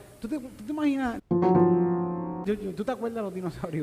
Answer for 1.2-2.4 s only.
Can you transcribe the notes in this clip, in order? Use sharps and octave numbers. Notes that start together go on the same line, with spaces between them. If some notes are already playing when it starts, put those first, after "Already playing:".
F3
F#3
F3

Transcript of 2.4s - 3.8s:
Yo- yo- ¿Tú te acuerdas de los dinosaurios?